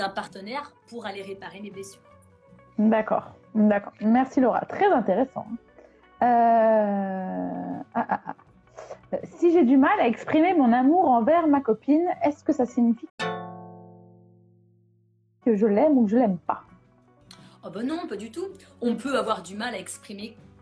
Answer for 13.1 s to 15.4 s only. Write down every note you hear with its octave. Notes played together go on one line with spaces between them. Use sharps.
A2 F3 A3 F#5 A5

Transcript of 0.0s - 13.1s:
d'un partenaire pour aller réparer mes blessures. D'accord, d'accord. Merci Laura, très intéressant. Euh... Ah, ah, ah. Si j'ai du mal à exprimer mon amour envers ma copine, est-ce que ça signifie